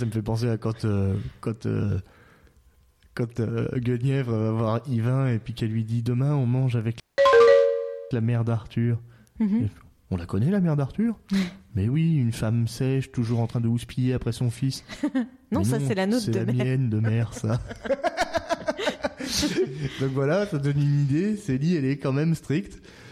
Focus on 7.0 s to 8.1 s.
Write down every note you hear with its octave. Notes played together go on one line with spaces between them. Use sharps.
C#5
C6
A#4
D6
C#5